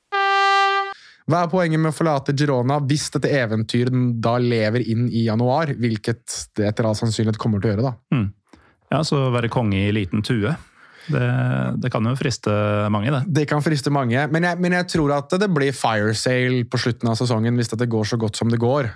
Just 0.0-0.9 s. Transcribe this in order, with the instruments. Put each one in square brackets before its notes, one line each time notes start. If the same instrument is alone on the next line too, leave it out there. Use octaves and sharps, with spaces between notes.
[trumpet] G4